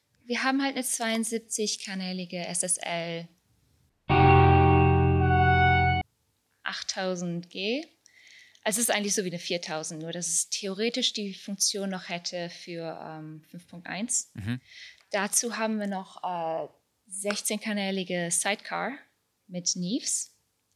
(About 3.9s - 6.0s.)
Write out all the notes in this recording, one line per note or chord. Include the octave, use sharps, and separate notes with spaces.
F1 D#4 F#4 G4
F#5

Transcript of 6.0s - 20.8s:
8000G. Also es ist eigentlich so wie eine 4000, nur dass es theoretisch die Funktion noch hätte für ähm, 5.1. Mhm. Dazu haben wir noch äh, 16-kanalige Sidecar mit Neves.